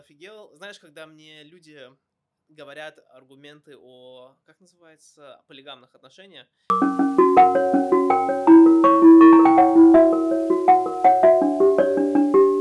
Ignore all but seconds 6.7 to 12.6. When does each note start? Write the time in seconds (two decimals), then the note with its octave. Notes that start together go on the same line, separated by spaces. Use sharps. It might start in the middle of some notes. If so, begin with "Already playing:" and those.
Already playing: A#4 D6
6.82 C#4
6.99 C#4
7.18 F#4
7.37 A#4 F#5
7.55 C#5
7.74 C#4
7.92 F#4
8.10 A#4 G5
8.29 C#5
8.47 E4 A#5
8.66 A#4
8.84 C#5 C#6
9.02 E4
9.21 E4 C#6
9.33 A#5
9.39 A#4
9.45 G5
9.58 C#5 F#5
9.76 E4
9.94 F#4 E5
10.13 A#4
10.31 C#5
10.50 F#4
10.68 F#4 F#5
10.86 A#4
11.04 C#5 F#5
11.23 F#4 E5
11.42 D4
11.60 G4
11.78 C#5 D5
11.97 D4
12.15 D4
12.34 G4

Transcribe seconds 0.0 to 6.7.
офигел. Знаешь, когда мне люди говорят аргументы о, как называется, полигамных отношениях,